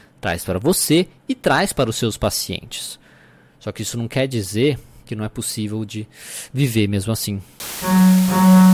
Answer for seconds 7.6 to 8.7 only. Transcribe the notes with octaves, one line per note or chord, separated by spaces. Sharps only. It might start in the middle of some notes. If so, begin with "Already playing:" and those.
F#3
F#3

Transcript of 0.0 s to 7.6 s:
Traz para você e traz para os seus pacientes. Só que isso não quer dizer que não é possível de viver mesmo assim